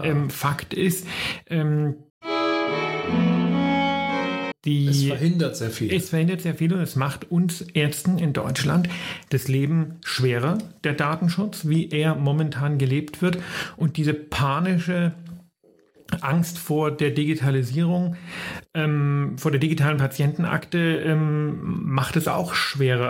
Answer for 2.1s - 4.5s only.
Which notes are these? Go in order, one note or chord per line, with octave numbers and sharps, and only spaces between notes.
E4 G#4 D5
D#3 F#4 A4
F2 A3 B3
C#4
F#3 A#4 C5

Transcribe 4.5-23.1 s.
die, es verhindert sehr viel. Es verhindert sehr viel und es macht uns Ärzten in Deutschland das Leben schwerer, der Datenschutz, wie er momentan gelebt wird. Und diese panische Angst vor der Digitalisierung, ähm, vor der digitalen Patientenakte ähm, macht es auch schwerer.